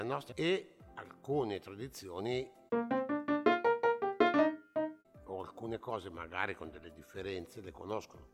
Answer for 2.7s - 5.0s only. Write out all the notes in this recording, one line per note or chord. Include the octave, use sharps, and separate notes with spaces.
A#3
C4
D4
D4
F4
A#4
A#4
G4
F4
D4
D#4
D#4